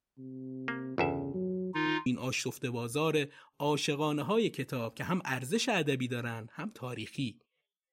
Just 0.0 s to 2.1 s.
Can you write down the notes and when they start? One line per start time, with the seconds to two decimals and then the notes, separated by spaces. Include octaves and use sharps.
0.18 C3
0.68 A#3
0.98 G1 E2 C#3 E5
1.34 F#3
1.74 D#3 D#4 F4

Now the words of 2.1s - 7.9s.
این آشفته بازار عاشقانه های کتاب که هم ارزش ادبی دارن هم تاریخی